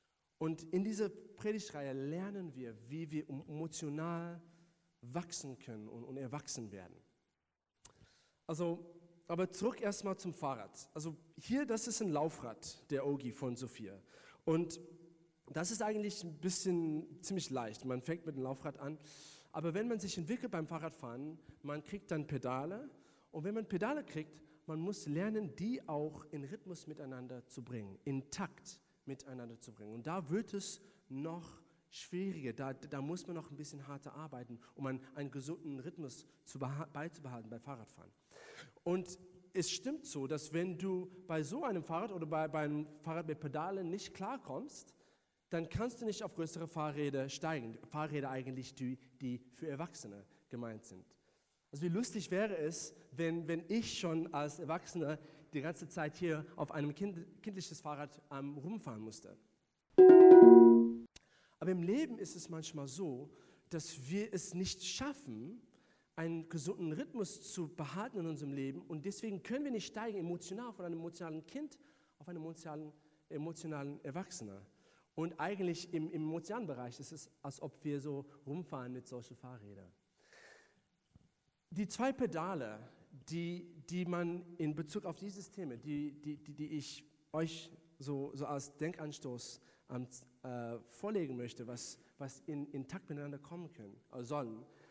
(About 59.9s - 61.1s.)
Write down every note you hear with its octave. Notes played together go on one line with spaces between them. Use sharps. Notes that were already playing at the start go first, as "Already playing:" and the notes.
F#4
E4
F#4
F4
A#3